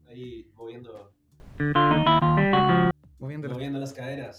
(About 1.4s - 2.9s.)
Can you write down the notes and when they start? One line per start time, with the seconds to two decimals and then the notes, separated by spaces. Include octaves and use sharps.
1.60 D3
1.75 D3 F4
1.91 D#2 D#4
2.06 D#2 E4
2.22 D#2 F4
2.37 G3
2.53 C#2 F#4
2.69 F3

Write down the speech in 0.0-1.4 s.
Ahí moviendo,